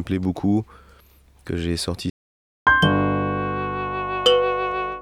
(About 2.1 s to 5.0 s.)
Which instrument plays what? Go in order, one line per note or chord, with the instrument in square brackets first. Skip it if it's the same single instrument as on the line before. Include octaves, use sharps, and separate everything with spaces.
[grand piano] C6 G6
[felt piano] G1 [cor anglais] F#4 [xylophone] G7
[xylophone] B4 F#7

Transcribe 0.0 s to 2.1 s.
me plaît beaucoup, que j'ai sortie